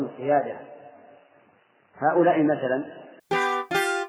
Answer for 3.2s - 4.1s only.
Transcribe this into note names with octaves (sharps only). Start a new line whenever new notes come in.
B3 G4
F4 G4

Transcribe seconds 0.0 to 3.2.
القيادة. هؤلاء مثلا